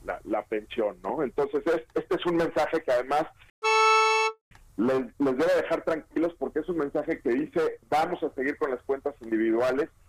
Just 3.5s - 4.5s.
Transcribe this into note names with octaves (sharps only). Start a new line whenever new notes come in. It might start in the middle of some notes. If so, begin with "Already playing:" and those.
A4 C#6 E6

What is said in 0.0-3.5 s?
la, pensión, ¿no? Entonces, este es un mensaje que además